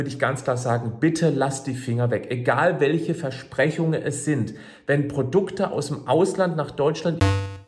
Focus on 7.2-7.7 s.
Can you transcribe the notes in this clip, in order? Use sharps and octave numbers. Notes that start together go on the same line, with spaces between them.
G2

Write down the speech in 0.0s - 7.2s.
würde ich ganz klar sagen, bitte lasst die Finger weg, egal welche Versprechungen es sind. Wenn Produkte aus dem Ausland nach Deutschland